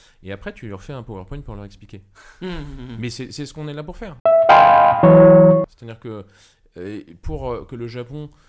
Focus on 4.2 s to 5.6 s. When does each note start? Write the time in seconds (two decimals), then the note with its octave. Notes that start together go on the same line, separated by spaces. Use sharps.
4.26 E5
4.49 D#5 F5 G5 G#5 B5 C6
5.03 E3 F#3 C#5